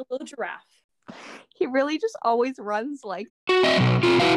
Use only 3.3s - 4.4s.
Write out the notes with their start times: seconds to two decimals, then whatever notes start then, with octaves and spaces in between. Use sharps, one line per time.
3.49 F#4
3.63 C4 D#5 E5
3.77 B2 F#3
4.03 B2 C4 F4
4.20 E4 F#4 B4 F5